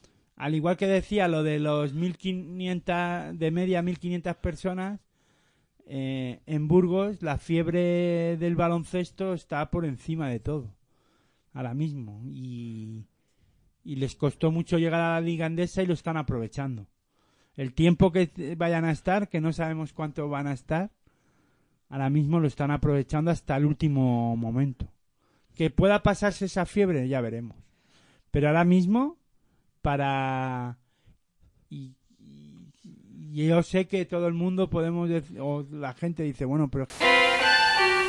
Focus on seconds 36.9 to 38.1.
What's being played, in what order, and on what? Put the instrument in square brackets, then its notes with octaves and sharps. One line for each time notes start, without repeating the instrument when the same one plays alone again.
[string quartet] C4 F4 B4 F5
G5 A5 F#6 A6
F#4 G4